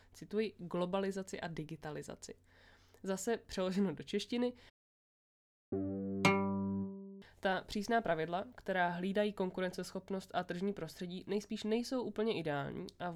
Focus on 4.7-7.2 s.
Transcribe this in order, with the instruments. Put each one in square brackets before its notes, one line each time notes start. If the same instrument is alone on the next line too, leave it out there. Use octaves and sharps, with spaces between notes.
[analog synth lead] G2
[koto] G3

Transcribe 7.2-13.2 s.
ta přísná pravidla, která hlídají konkurenceschopnost a tržní prostředí, nejspíš nejsou úplně ideální a v